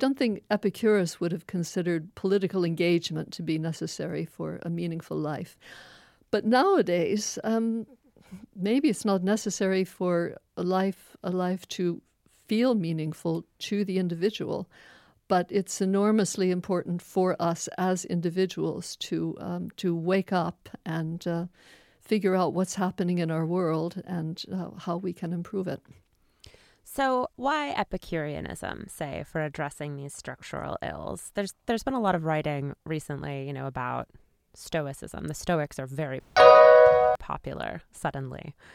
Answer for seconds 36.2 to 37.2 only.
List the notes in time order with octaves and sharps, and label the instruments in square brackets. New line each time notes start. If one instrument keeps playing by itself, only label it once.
[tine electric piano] B4 C#5 D#5 F#5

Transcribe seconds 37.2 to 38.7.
popular suddenly.